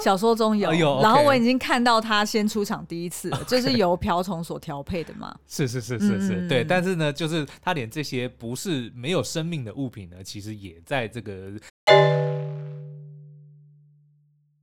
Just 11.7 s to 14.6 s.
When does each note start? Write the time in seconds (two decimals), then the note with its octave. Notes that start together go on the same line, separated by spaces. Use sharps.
11.87 D3 G4 B4 D5 D#5 G#5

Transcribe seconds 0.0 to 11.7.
小说中有，哦、有。然后我已经看到他先出场第一次了，就是由瓢虫所调配的嘛。是是是是是，嗯、对。但是呢，就是他连这些不是没有生命的物品呢，其实也在这个